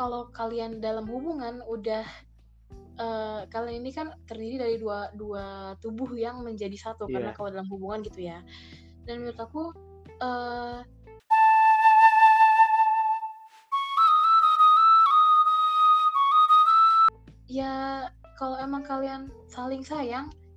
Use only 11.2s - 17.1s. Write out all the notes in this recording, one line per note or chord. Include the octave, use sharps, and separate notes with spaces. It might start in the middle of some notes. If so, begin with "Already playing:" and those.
A5
C#6
E6
D#6
E6
D#6
D#6
E6
C#6
D#6
D#6
C#6
D#6
D#6
E6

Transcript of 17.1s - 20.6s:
ya kalau emang kalian saling sayang